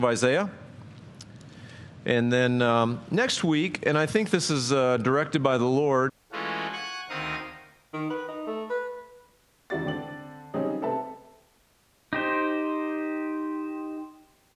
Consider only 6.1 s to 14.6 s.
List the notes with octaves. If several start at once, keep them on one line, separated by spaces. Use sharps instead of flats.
E3 G#3 A3 C#4 F4 F#4
F#5 G#5 C#6 F#6
D2 D#3 C4 A#4 F5 D#6
D#3
B4
D#4
A3
B4
E1 C#3 E4 F#4 D5 A6
D3 C4 D5 F#7
C#3 F#3 G3 C4 D#4 G#4
C3 C4 A4 B4 E5 A5
D#4 G4 C5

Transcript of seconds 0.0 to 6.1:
of Isaiah. And then um, next week, and I think this is uh, directed by the Lord,